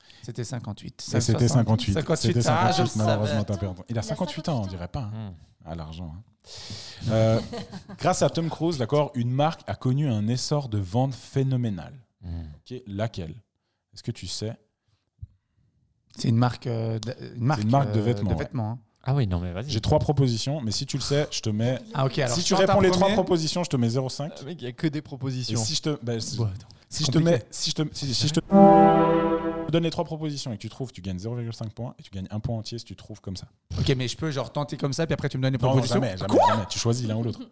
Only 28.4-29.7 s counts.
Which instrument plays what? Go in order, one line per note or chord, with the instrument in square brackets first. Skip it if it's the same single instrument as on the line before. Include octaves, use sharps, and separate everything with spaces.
[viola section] E3 E4 [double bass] G3